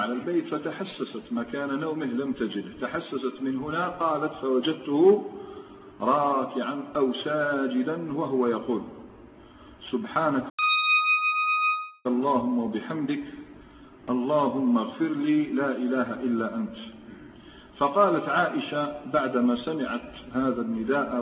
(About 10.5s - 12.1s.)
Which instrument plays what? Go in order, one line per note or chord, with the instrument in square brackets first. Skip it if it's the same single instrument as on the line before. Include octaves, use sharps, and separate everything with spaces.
[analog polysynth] D#6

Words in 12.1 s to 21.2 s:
اللهم وبحمدك اللهم اغفر لي لا إله إلا أنت. فقالت عائشة بعدما سمعت هذا النداء